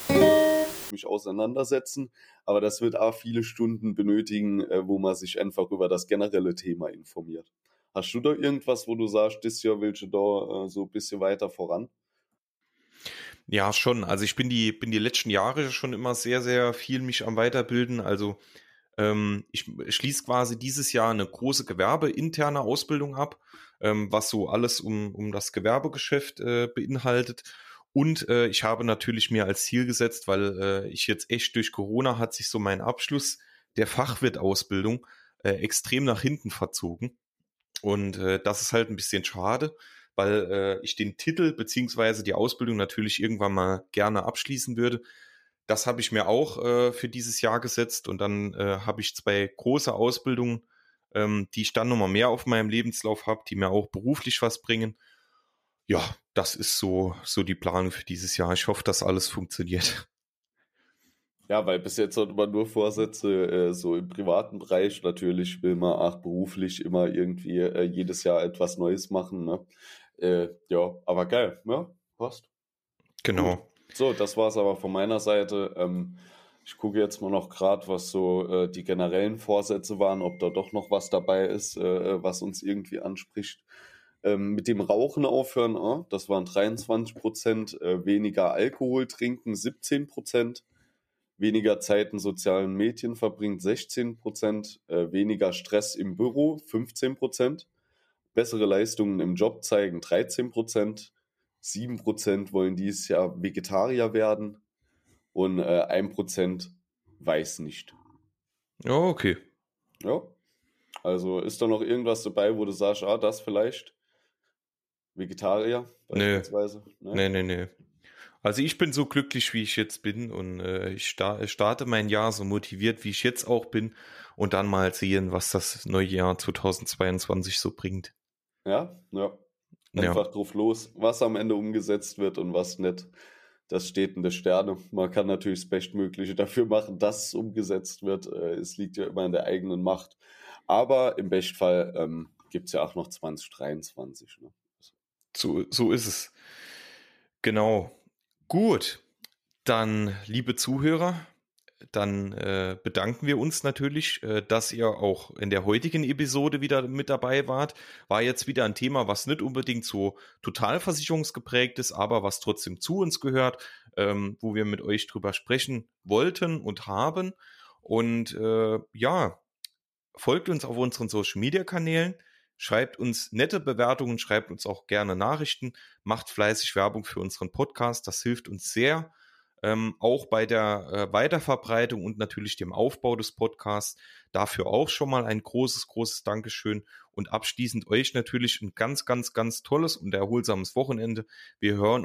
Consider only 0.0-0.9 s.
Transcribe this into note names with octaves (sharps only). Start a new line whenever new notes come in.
C#4
G4
D#4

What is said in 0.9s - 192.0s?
mich auseinandersetzen, aber das wird auch viele Stunden benötigen, äh, wo man sich einfach über das generelle Thema informiert. Hast du da irgendwas, wo du sagst, das Jahr willst du da äh, so ein bisschen weiter voran? Ja, schon. Also ich bin die, bin die letzten Jahre schon immer sehr, sehr viel mich am Weiterbilden. Also ähm, ich schließe quasi dieses Jahr eine große gewerbeinterne Ausbildung ab, ähm, was so alles um, um das Gewerbegeschäft äh, beinhaltet. Und äh, ich habe natürlich mir als Ziel gesetzt, weil äh, ich jetzt echt durch Corona hat sich so mein Abschluss der Fachwirtausbildung äh, extrem nach hinten verzogen. Und äh, das ist halt ein bisschen schade weil äh, ich den Titel beziehungsweise die Ausbildung natürlich irgendwann mal gerne abschließen würde. Das habe ich mir auch äh, für dieses Jahr gesetzt und dann äh, habe ich zwei große Ausbildungen, ähm, die ich dann nochmal mehr auf meinem Lebenslauf habe, die mir auch beruflich was bringen. Ja, das ist so, so die Planung für dieses Jahr. Ich hoffe, dass alles funktioniert. Ja, weil bis jetzt hat man nur Vorsätze, äh, so im privaten Bereich. Natürlich will man auch beruflich immer irgendwie äh, jedes Jahr etwas Neues machen. Ne? Äh, ja, aber geil, ne? Passt. Genau. Gut. So, das war's aber von meiner Seite. Ähm, ich gucke jetzt mal noch gerade, was so äh, die generellen Vorsätze waren, ob da doch noch was dabei ist, äh, was uns irgendwie anspricht. Ähm, mit dem Rauchen aufhören, äh, das waren 23 Prozent, äh, weniger Alkohol trinken 17 Prozent, weniger Zeit in sozialen Medien verbringt 16 Prozent, äh, weniger Stress im Büro 15 Prozent, bessere Leistungen im Job zeigen 13 Prozent, 7 Prozent wollen dieses Jahr Vegetarier werden und äh, 1 Prozent weiß nicht. Ja, okay. Ja. Also ist da noch irgendwas dabei, wo du sagst, ah, das vielleicht Vegetarier beispielsweise? Nee, nee, nee. nee. Also ich bin so glücklich, wie ich jetzt bin und äh, ich starte mein Jahr so motiviert, wie ich jetzt auch bin und dann mal sehen, was das neue Jahr 2022 so bringt. Ja, ja. Einfach ja. drauf los, was am Ende umgesetzt wird und was nicht. Das steht in der Sterne. Man kann natürlich das Bestmögliche dafür machen, dass es umgesetzt wird. Äh, es liegt ja immer in der eigenen Macht. Aber im Bestfall ähm, gibt es ja auch noch 2023. Ne? So, so ist es. Genau. Gut. Dann, liebe Zuhörer, dann äh, bedanken wir uns natürlich, äh, dass ihr auch in der heutigen Episode wieder mit dabei wart. War jetzt wieder ein Thema, was nicht unbedingt so totalversicherungsgeprägt ist, aber was trotzdem zu uns gehört, ähm, wo wir mit euch drüber sprechen wollten und haben. Und äh, ja, folgt uns auf unseren Social Media Kanälen. Schreibt uns nette Bewertungen, schreibt uns auch gerne Nachrichten, macht fleißig Werbung für unseren Podcast. Das hilft uns sehr ähm, auch bei der äh, Weiterverbreitung und natürlich dem Aufbau des Podcasts. Dafür auch schon mal ein großes, großes Dankeschön und abschließend euch natürlich ein ganz, ganz, ganz tolles und erholsames Wochenende. Wir hören